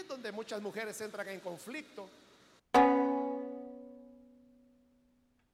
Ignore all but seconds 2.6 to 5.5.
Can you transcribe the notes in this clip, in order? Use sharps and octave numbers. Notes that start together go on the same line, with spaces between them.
B3 C#4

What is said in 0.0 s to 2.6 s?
es donde muchas mujeres entran en conflicto